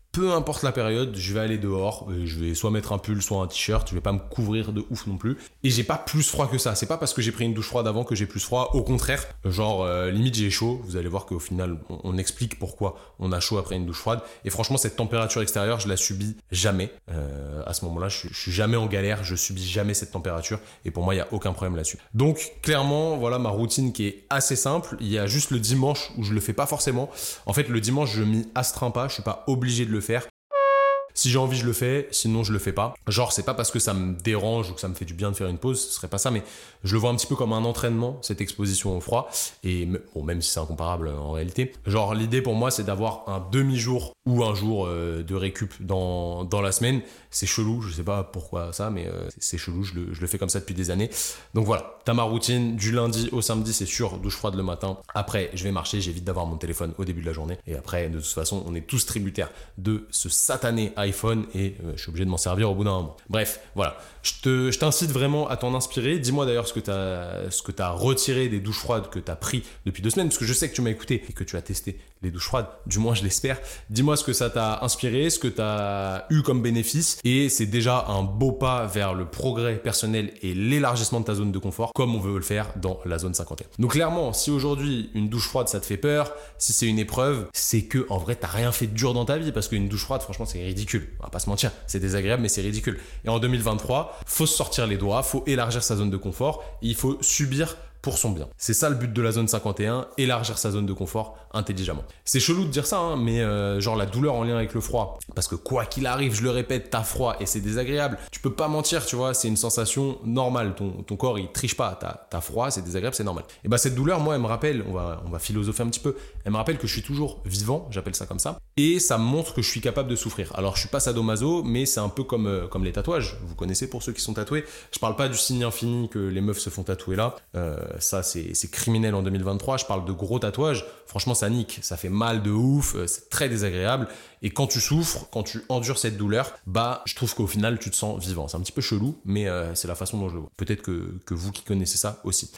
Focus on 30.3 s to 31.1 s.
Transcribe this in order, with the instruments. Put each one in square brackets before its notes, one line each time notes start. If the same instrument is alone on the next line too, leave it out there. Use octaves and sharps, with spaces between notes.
[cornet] C#5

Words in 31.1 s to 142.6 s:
Si j'ai envie, je le fais. Sinon, je le fais pas. Genre, c'est pas parce que ça me dérange ou que ça me fait du bien de faire une pause. Ce serait pas ça, mais je le vois un petit peu comme un entraînement, cette exposition au froid. Et bon, même si c'est incomparable en réalité. Genre, l'idée pour moi, c'est d'avoir un demi-jour ou un jour euh, de récup dans, dans la semaine. C'est chelou. Je sais pas pourquoi ça, mais euh, c'est chelou. Je le, je le fais comme ça depuis des années. Donc voilà. T'as ma routine du lundi au samedi, c'est sûr. Douche froide le matin. Après, je vais marcher. J'évite d'avoir mon téléphone au début de la journée. Et après, de toute façon, on est tous tributaires de ce satané iPhone et euh, je suis obligé de m'en servir au bout d'un moment. Bref, voilà. Je te, je t'incite vraiment à t'en inspirer. Dis-moi d'ailleurs ce que ce que t'as retiré des douches froides que t'as pris depuis deux semaines, parce que je sais que tu m'as écouté et que tu as testé les douches froides. Du moins, je l'espère. Dis-moi ce que ça t'a inspiré, ce que t'as eu comme bénéfice et c'est déjà un beau pas vers le progrès personnel et l'élargissement de ta zone de confort, comme on veut le faire dans la zone 51. Donc clairement, si aujourd'hui une douche froide ça te fait peur, si c'est une épreuve, c'est que en vrai t'as rien fait de dur dans ta vie parce qu'une douche froide, franchement, c'est ridicule. On va pas se mentir, c'est désagréable, mais c'est ridicule. Et en 2023, faut se sortir les doigts, faut élargir sa zone de confort, il faut subir pour son bien. C'est ça le but de la zone 51, élargir sa zone de confort intelligemment. C'est chelou de dire ça, hein, mais euh, genre la douleur en lien avec le froid. Parce que quoi qu'il arrive, je le répète, t'as froid et c'est désagréable. Tu peux pas mentir, tu vois, c'est une sensation normale. Ton, corps, il triche pas. T'as, froid, c'est désagréable, c'est normal. Et bah cette douleur, moi, elle me rappelle, on va, on va philosopher un petit peu, elle me rappelle que je suis toujours vivant, j'appelle ça comme ça. Et ça montre que je suis capable de souffrir. Alors je suis pas sadomaso, mais c'est un peu comme, euh, comme les tatouages. Vous connaissez pour ceux qui sont tatoués. Je parle pas du signe infini que les meufs se font tatouer là. Euh, ça c'est criminel en 2023. Je parle de gros tatouages. Franchement, ça nique, ça fait mal de ouf, euh, c'est très désagréable. Et quand tu souffres, quand tu endures cette douleur, bah, je trouve qu'au final, tu te sens vivant. C'est un petit peu chelou, mais euh, c'est la façon dont je le vois. Peut-être que, que vous qui connaissez ça aussi.